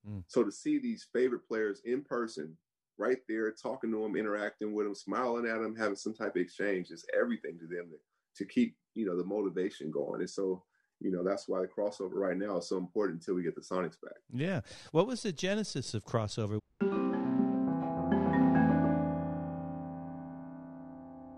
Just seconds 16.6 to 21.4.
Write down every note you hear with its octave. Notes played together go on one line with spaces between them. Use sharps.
G3 G4
E4
C4
A#3 C4
C3
G3
C4
E3
E3
F2
G3 A#3
E3
C4
F2
E3 A3
D4
D4